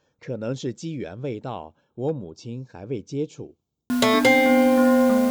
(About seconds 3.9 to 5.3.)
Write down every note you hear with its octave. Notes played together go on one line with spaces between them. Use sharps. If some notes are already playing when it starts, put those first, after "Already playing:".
Already playing: B3
A3
D4
C4
B3
B3
A3